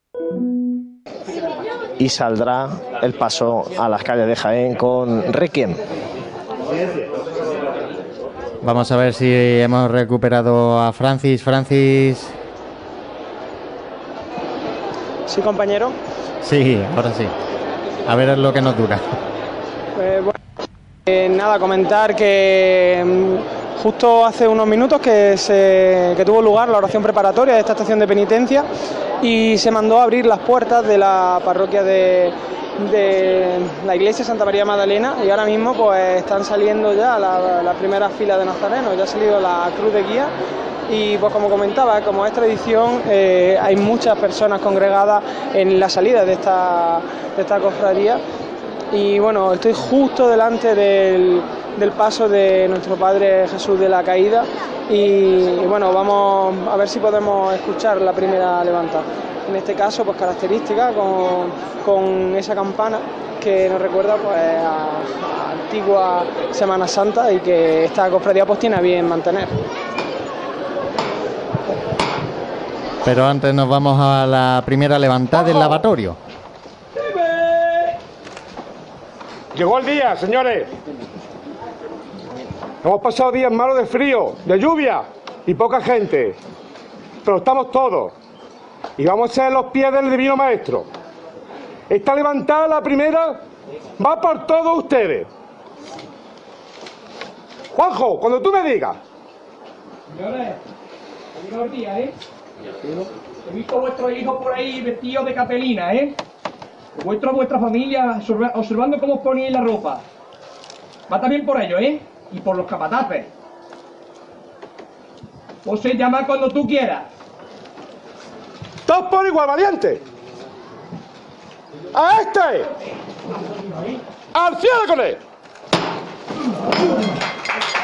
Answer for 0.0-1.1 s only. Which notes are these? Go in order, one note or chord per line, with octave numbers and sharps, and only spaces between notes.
B4
E4
B4
F#3
B3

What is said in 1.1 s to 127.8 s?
y saldrá el paso a las calles de Jaén con Requiem. Vamos a ver si hemos recuperado a Francis. Francis. Sí, compañero. Sí, ahora sí. A ver lo que nos dura. Eh, eh, nada, comentar que mm, justo hace unos minutos que, se, que tuvo lugar la oración preparatoria de esta estación de penitencia y se mandó a abrir las puertas de la parroquia de, la iglesia Santa María Magdalena y ahora mismo pues están saliendo ya la, la primera fila de nazarenos, ya ha salido la cruz de guía y pues como comentaba, como es tradición, eh, hay muchas personas congregadas en la salida de esta, de esta cofradía y bueno, estoy justo delante del, paso de nuestro Padre Jesús de la Caída y, bueno, vamos a ver si podemos escuchar la primera levantada. En este caso, pues característica con, esa campana que nos recuerda pues, a, a, antigua Semana Santa y que esta cofradía pues tiene a bien mantener. Pero antes nos vamos a la primera levantada del lavatorio. Llegó el día, señores. Hemos pasado días malos de frío, de lluvia y poca gente. Pero estamos todos. Y vamos a ser los pies del Divino Maestro. Esta levantada, la primera, va por todos ustedes. Juanjo, cuando tú me digas. Señores, llegado el día, ¿eh? He visto a vuestros hijos por ahí vestidos de capelina, ¿eh? Vuestra, vuestra familia observando cómo os ponéis la ropa. Va también por ello, ¿eh? Y por los capataces. se llama cuando tú quieras. Todos por igual, valiente. A este. Al cielo con él.